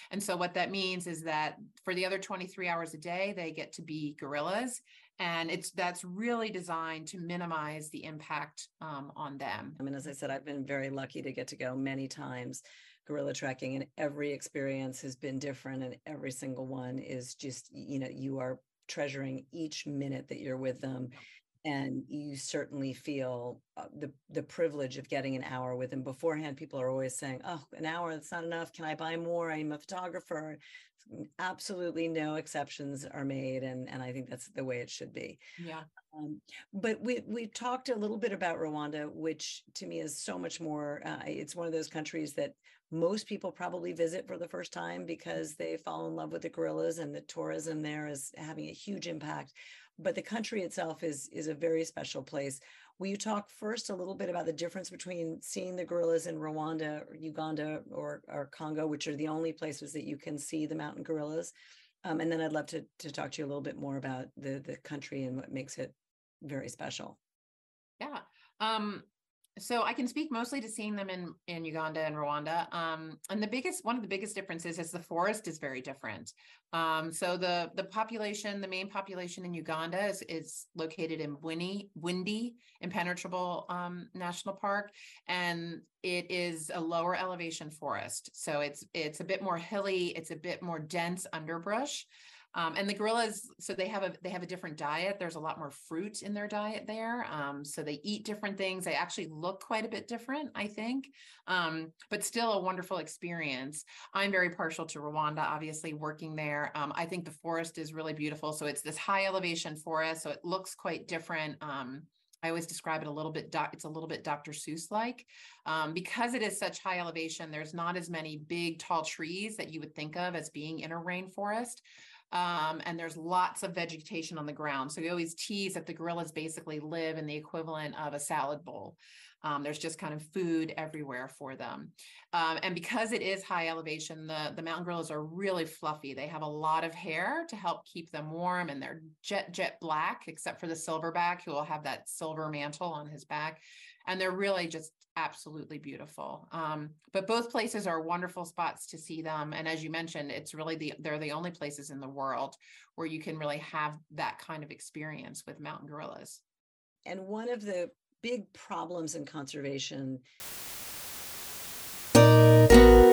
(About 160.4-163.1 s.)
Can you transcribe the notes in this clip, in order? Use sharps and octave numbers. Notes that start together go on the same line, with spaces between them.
A#2 D#4 A#4 D5
A1 B3 F#4 A#4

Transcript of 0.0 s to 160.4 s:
And so what that means is that for the other 23 hours a day, they get to be gorillas. And it's that's really designed to minimize the impact um, on them. I mean, as I said, I've been very lucky to get to go many times gorilla trekking, and every experience has been different, and every single one is just, you know, you are treasuring each minute that you're with them and you certainly feel the the privilege of getting an hour with him. Beforehand people are always saying oh an hour that's not enough. Can i buy more? I'm a photographer. Absolutely no exceptions are made and and i think that's the way it should be. Yeah. Um, but we we talked a little bit about rwanda which to me is so much more uh, it's one of those countries that most people probably visit for the first time because they fall in love with the gorillas and the tourism there is having a huge impact. But the country itself is is a very special place. Will you talk first a little bit about the difference between seeing the gorillas in Rwanda, or Uganda, or, or Congo, which are the only places that you can see the mountain gorillas? Um, and then I'd love to, to talk to you a little bit more about the, the country and what makes it very special. Yeah. Um, so I can speak mostly to seeing them in in Uganda and Rwanda. Um, and the biggest one of the biggest differences is the forest is very different. Um, so the the population, the main population in Uganda is, is located in Bwindi Impenetrable um, National Park, and it is a lower elevation forest. So it's it's a bit more hilly, it's a bit more dense underbrush. Um, and the gorillas, so they have a they have a different diet. There's a lot more fruit in their diet there. Um, so they eat different things. They actually look quite a bit different, I think, um, but still a wonderful experience. I'm very partial to Rwanda, obviously working there. Um, I think the forest is really beautiful. So it's this high elevation forest, so it looks quite different. Um, I always describe it a little bit, it's a little bit Dr. Seuss like. Um, because it is such high elevation, there's not as many big, tall trees that you would think of as being in a rainforest. Um, and there's lots of vegetation on the ground. So we always tease that the gorillas basically live in the equivalent of a salad bowl. Um, there's just kind of food everywhere for them. Um, and because it is high elevation, the, the mountain gorillas are really fluffy. They have a lot of hair to help keep them warm and they're jet, jet black, except for the silverback who will have that silver mantle on his back. And they're really just absolutely beautiful. Um, but both places are wonderful spots to see them. And as you mentioned, it's really the, they're the only places in the world where you can really have that kind of experience with mountain gorillas. And one of the big problems in conservation